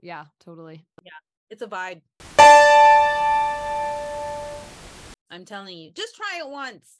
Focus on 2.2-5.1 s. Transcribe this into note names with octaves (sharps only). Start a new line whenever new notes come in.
D5 A5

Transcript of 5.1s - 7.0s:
I'm telling you, just try it once.